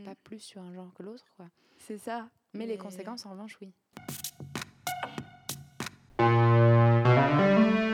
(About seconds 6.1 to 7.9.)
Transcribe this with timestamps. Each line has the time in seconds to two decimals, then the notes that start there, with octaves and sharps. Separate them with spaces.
6.19 A#2
7.05 B2
7.17 C#3
7.28 D3
7.39 G3
7.57 A3